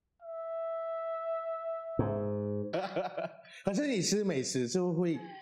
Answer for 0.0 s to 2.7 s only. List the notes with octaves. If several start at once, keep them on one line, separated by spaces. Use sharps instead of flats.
E5
G#2